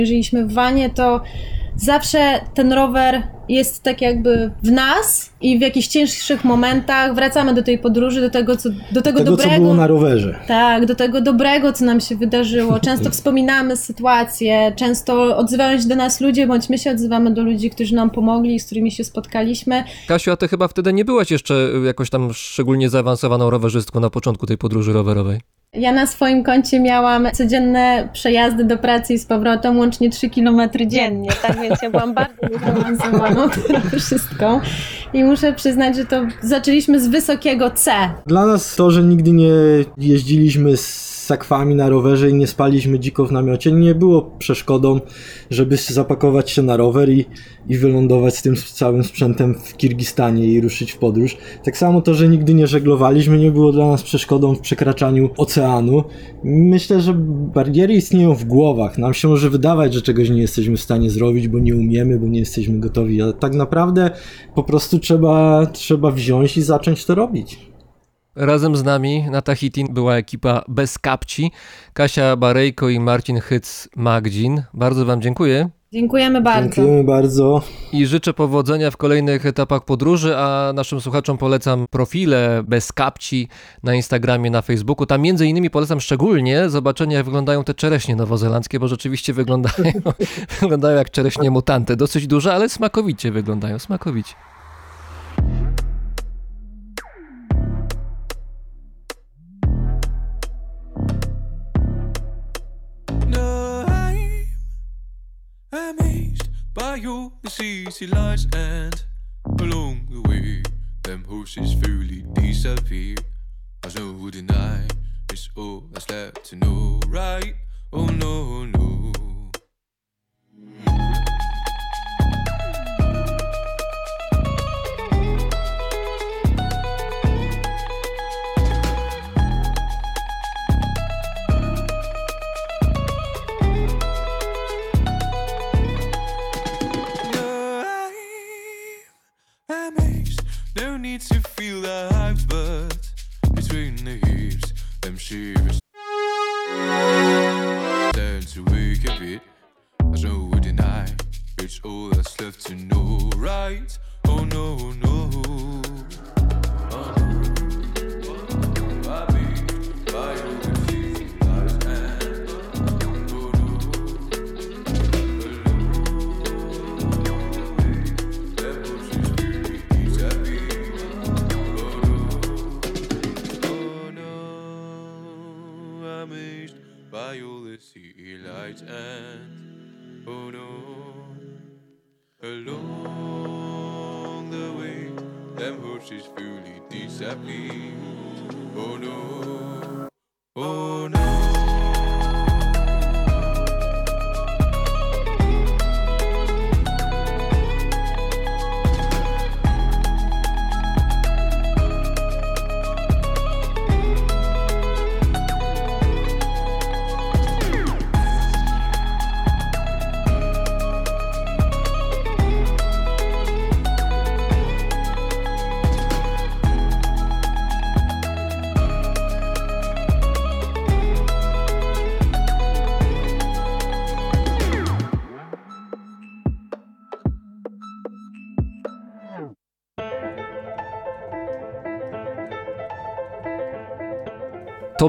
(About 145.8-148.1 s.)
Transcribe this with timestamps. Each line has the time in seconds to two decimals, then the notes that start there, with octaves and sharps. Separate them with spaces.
145.94 G#4
146.62 F#3 C#4 B4 A#6
147.74 E4 G4 C5 E5 C6 E7